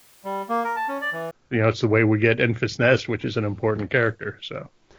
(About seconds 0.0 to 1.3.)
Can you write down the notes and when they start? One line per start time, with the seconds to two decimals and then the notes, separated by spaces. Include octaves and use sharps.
0.25 G3
0.49 A#3
0.64 A#4
0.76 A5
0.88 C#4
1.01 D5
1.13 E3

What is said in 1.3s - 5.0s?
You know, it's the way we get Enfys Nest, which is an important character. So